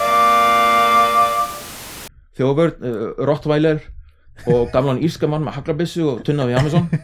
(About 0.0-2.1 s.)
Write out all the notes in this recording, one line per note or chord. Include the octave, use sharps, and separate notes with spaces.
D5 F5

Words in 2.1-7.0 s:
þjóðvörn, uh, Rottweiler og gamlan írskamann með haglabissu og tunnaði í Amazon.